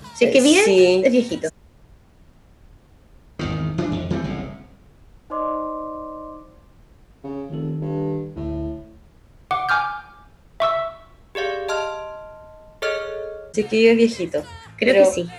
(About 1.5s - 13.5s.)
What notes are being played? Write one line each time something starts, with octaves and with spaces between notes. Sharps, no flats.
G#1 E2 D#3
E3 D4
F2
E3 G3 A3 C4
F#1 C2 A2
D#4 C5 D5 D#5 C6 D6
C#3
F1 D#3 A4
G2
D2 A2
F#5 D6
G#5 D6 F6 G6
E5 C#6 E6
G4 G#4 D5 F5
D#5 A5 C6 F6
G#4 A4 C#5 D#5 F6